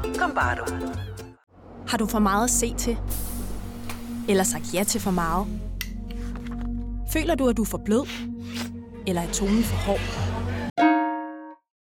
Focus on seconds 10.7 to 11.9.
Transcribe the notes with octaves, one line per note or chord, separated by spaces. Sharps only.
D#4 C#5 F5